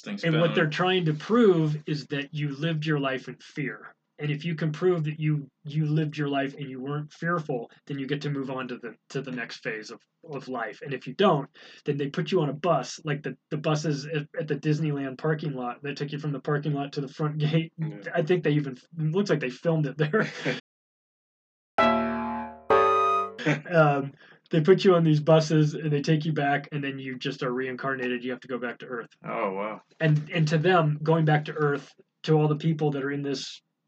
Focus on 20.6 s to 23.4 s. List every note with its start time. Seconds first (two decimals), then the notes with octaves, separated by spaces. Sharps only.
21.78 D#2 A#2 E5
22.70 G2 G3 A4 C#5 G5 D#6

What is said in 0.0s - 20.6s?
and what they're trying to prove is that you lived your life in fear. And if you can prove that you you lived your life and you weren't fearful then you get to move on to the to the next phase of, of life. And if you don't then they put you on a bus like the, the buses at, at the disneyland parking lot that took you from the parking lot to the front gate. I think they even it looks like they filmed it there.